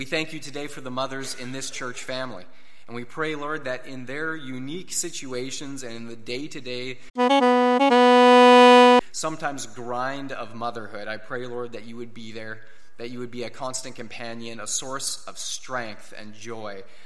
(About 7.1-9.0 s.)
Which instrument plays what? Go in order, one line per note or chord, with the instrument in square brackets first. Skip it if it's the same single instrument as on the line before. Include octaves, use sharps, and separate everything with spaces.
[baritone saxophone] B3
C#4
B3
C#4
B3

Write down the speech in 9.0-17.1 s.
sometimes grind of motherhood, I pray, Lord, that you would be there, that you would be a constant companion, a source of strength and joy,